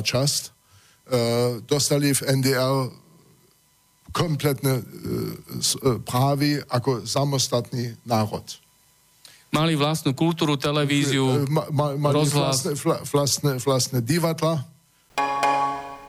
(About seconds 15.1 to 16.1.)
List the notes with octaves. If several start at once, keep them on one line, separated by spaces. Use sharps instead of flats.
C#3
C#3